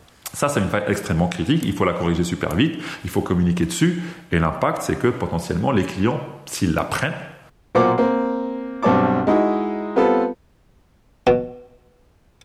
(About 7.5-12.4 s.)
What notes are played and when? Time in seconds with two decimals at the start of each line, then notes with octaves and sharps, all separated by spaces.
7.75 B1 A#2 A#3 C5 F#5 D6
7.98 A#3 C4
8.83 B1 G2 C4 C#5 A5 D6
9.27 G#3 D#4 E4 F#4
9.96 G3 B3 C4 F4 A4 B4
11.27 B2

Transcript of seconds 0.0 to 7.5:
Ça, c'est une faille extrêmement critique. Il faut la corriger super vite. Il faut communiquer dessus. Et l'impact, c'est que potentiellement, les clients, s'ils la prennent,